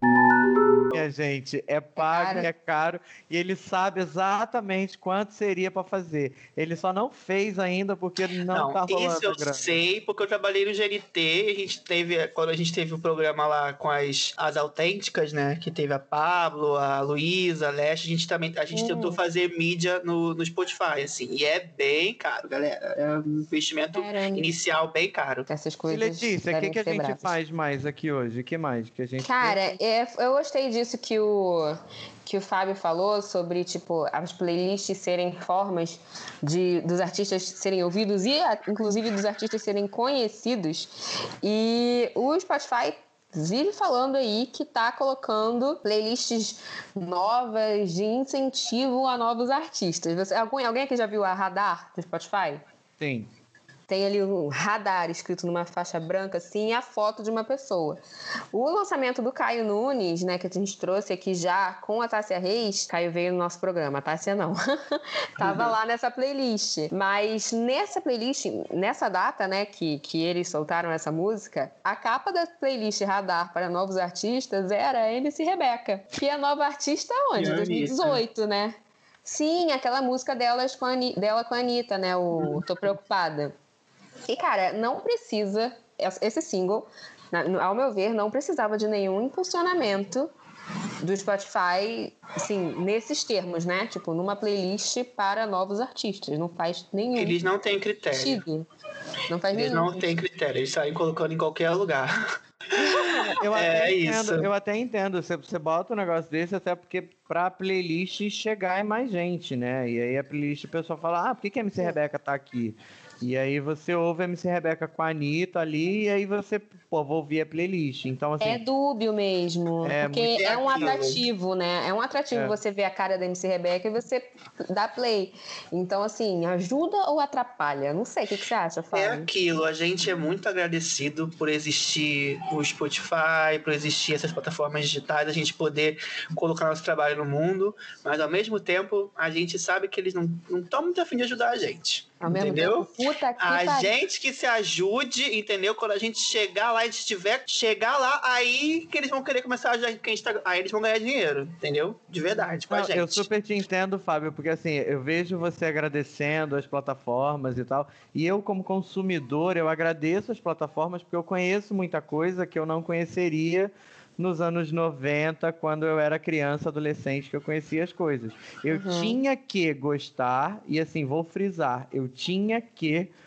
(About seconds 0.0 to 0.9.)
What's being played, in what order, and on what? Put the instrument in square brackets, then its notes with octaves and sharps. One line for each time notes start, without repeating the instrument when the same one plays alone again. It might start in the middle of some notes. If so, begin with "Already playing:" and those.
[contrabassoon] B2 [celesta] G#5 A#5 A6
[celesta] A5 B5 A6
A#5 F#6
G4
G4 G#4 E6